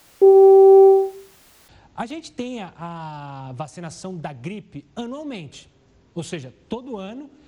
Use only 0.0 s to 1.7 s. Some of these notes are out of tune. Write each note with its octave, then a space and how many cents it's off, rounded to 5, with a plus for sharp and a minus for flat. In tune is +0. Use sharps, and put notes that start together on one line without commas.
G4 -20